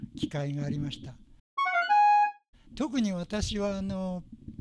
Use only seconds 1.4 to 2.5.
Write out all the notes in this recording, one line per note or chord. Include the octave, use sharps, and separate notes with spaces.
C#6
F#5
F5
F#6
G#5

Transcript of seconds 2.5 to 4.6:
特に私はあの